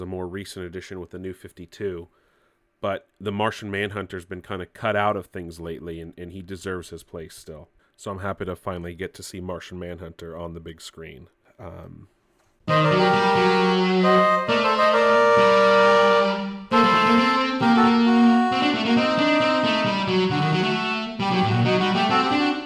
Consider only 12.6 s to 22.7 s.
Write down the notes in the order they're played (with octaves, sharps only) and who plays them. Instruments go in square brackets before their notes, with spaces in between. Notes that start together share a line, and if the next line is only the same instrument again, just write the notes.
[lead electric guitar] D#3 [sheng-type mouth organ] C5 D#5
[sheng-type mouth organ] A#4 D5
[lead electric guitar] F#3
[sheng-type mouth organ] G4 A#4
[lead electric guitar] G3
F#3
[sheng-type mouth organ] C5 D#5
[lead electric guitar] A3 [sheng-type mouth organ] A#4 D5
[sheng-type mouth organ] A4 C5
C5 D#5
A#4 D5
[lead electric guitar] G3
[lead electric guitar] A#3 [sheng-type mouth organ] A4 C5
[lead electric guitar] G3
A3
A#3
C4
[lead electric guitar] A#3 [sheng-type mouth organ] G4 A#4
[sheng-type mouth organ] F#4 A4
[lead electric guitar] A#3
[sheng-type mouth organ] F#4
[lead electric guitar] C4
D4
A3
[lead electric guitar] A#3 [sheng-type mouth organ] F#4
[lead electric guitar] C4 [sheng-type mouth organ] D#4
[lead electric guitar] D4
C4
A3
G3
F#3
[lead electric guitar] D3 [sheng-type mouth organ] F#4
[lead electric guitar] D#3
F#3
A3
[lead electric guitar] G3 [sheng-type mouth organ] G4
[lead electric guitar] F#3
[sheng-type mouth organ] G4
[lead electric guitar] A2
[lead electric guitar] A#2 [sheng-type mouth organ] F#4
[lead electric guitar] F#3 [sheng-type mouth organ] D#4
[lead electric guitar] G3 [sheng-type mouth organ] F#4
[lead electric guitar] A3 [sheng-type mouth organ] G4
[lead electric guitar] C4 [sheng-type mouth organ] F#4 A4
[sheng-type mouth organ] G4
[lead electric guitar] D4
[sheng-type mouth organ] F#4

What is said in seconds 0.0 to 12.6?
a more recent addition with the New Fifty Two but the Martian Manhunter's been kind of cut out of things lately, and, and he deserves his place still. So I'm happy to finally get to see Martian Manhunter on the big screen. Um,